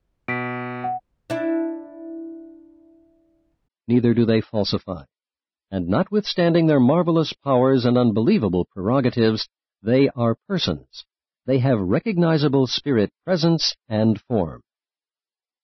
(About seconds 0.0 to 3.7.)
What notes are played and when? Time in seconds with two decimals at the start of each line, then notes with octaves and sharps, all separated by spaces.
0.28 B2 B6 D7
0.84 F#5
1.30 D4 E4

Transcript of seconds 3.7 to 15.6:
neither do they falsify. And notwithstanding their marvelous powers and unbelievable prerogatives, they are persons. They have recognizable spirit presence and form.